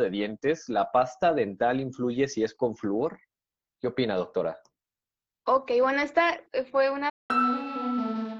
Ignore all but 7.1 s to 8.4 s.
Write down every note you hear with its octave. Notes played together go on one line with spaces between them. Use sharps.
B3 E6
C#4
B3
A3
A3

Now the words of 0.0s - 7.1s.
de dientes? ¿La pasta dental influye si es con flúor? ¿Qué opina, doctora? Ok, bueno, esta fue una